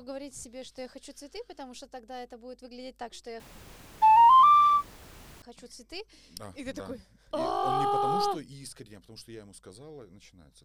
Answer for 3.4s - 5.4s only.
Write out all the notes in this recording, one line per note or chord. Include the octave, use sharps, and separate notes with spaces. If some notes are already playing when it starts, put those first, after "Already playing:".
A5
A#5
C6
D6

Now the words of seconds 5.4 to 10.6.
хочу цветы. Да, И ты да. такой, И он не потому, что искренне, а потому что я ему сказала, начинается.